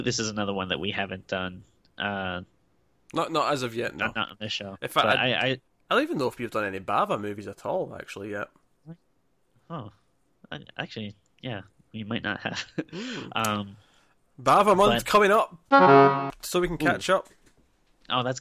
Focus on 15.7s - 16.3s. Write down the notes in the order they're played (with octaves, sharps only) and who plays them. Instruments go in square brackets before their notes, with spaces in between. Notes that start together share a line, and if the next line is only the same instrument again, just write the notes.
[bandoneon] C#4
F#3
C#3